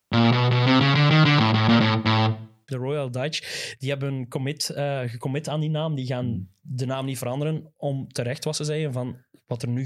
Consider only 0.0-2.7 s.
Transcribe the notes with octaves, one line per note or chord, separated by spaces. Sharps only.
A#2
B2
B2
C3
C#3
D3
D#3
D3
A2
A2
A#2
A2
A2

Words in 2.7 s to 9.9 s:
De Royal Dyche. Die hebben commit, eh gecommit aan die naam. Die gaan de naam niet veranderen om terecht wat ze zeggen van wat er nu